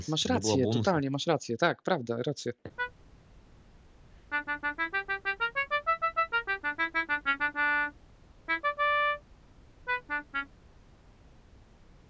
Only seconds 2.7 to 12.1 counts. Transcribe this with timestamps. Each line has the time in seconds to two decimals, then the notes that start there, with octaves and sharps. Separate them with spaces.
2.79 B4
4.32 D4
4.48 D4
4.64 D4
4.79 E4
4.94 G4
5.09 G4
5.26 G4
5.41 A#4
5.56 C#5
5.71 D5
5.88 E5
6.02 E5
6.17 E5
6.33 A#4
6.48 G4
6.64 D4
6.79 E4
6.95 E4
7.10 D4
7.26 C#4
7.41 D4
7.56 D4
8.49 E4
8.64 D5
8.79 D5
9.88 B4
10.10 D4
10.34 C#4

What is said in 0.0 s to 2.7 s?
tak, masz rację, totalnie masz rację, tak, prawda, rację.